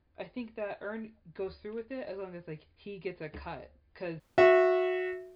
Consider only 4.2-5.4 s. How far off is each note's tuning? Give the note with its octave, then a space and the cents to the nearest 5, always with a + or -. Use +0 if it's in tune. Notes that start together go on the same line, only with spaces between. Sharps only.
F#4 -15 E5 +0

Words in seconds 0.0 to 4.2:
I think that Earn goes through with it as long as like he gets a cut. Because